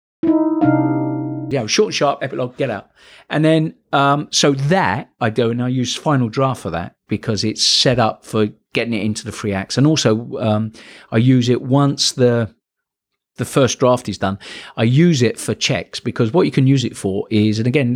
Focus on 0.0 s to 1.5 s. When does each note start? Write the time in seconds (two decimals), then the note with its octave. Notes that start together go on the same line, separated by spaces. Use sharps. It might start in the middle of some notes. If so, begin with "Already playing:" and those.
0.23 D#4 E4
0.61 C3 D4 D#4 F5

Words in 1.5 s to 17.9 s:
Yeah, short and sharp, epilogue, get out, and then um, so that I do, and I use Final Draft for that because it's set up for getting it into the three acts, and also um, I use it once the the first draft is done, I use it for checks because what you can use it for is, and again,